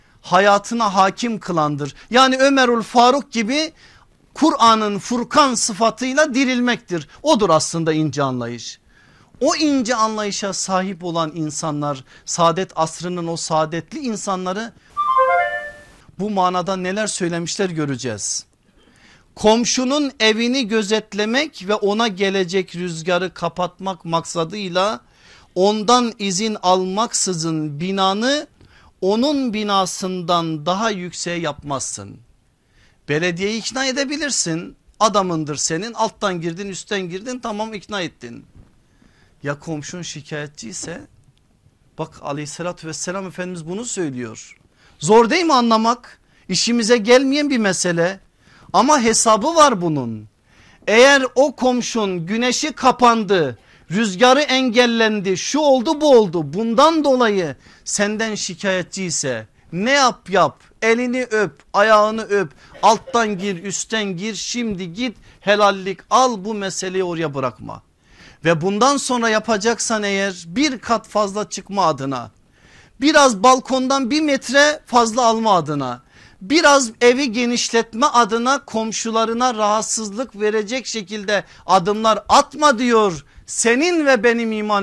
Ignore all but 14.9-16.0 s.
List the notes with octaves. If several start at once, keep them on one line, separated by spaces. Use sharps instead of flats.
D6
C6
C5
F5
D5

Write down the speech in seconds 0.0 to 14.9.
hayatına hakim kılandır. Yani Ömerül Faruk gibi Kur'an'ın Furkan sıfatıyla dirilmektir. Odur aslında ince anlayış. O ince anlayışa sahip olan insanlar saadet asrının o saadetli insanları